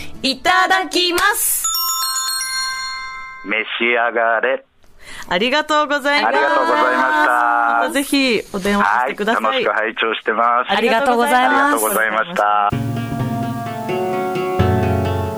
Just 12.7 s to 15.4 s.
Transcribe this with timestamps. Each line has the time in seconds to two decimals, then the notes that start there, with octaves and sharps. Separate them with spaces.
12.72 A#2 C#3 A#3
12.96 A#3
13.11 C#3
13.19 A2 C3 A#3
13.43 A#3
13.66 A3
13.89 F#3
14.13 C#4
14.35 F#3
14.59 F#2 A#2 A3
14.83 C#3
15.05 A3